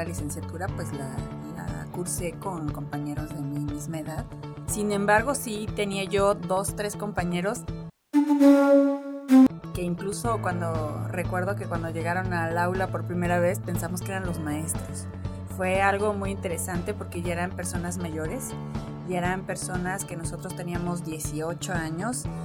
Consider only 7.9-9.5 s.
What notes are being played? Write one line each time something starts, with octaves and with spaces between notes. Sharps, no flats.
D4
D4
C#4
C4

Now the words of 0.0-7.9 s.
licenciatura, pues la, cursé con compañeros de mi misma edad. Sin embargo, sí tenía yo dos, tres compañeros